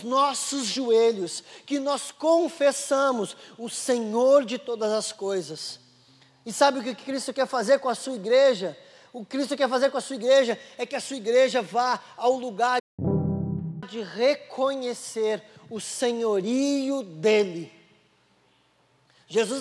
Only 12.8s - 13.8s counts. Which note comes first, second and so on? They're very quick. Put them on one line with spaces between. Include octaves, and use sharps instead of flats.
F#2 C3 E3 G3 D#3